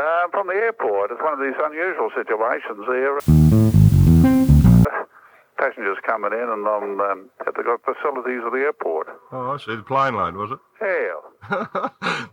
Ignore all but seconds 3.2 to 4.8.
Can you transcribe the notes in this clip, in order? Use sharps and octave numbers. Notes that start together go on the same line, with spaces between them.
D#2
A2
G#1
F#1
E2
C4
D2
A#1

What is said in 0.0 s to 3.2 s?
Uh, from the airport. It's one of these unusual situations here.